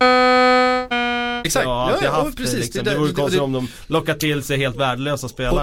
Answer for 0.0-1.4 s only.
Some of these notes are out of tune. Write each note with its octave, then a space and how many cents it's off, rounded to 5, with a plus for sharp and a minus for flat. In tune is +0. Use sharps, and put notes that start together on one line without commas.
B3 +35
B3 -45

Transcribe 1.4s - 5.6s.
exakt. Och Ja, ja, haft precis. Det, liksom. Det- det vore det- konstigt det- om de lockar till sig helt värdelösa spelare.